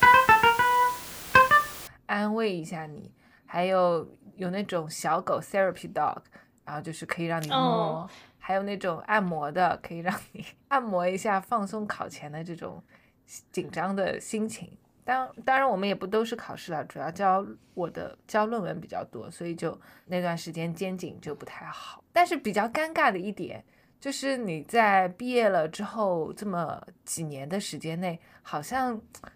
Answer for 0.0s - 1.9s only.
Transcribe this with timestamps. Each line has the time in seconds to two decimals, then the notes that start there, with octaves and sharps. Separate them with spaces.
0.03 B4
0.14 C5
0.29 A4
0.43 A#4
0.59 B4
1.35 C5
1.51 D5